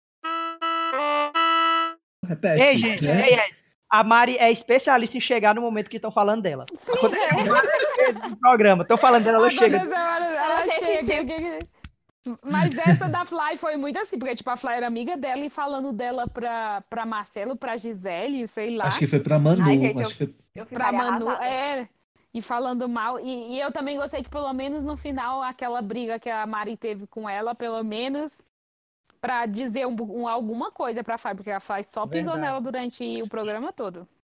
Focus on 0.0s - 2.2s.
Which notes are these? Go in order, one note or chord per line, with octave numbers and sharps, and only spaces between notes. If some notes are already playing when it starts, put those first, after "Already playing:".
E4
E4
C4
D4
E4